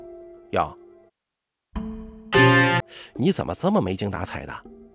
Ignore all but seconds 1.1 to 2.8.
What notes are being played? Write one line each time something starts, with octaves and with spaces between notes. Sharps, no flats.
A3
B2 F3 C#4 G4 A5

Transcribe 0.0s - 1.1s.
：“哟，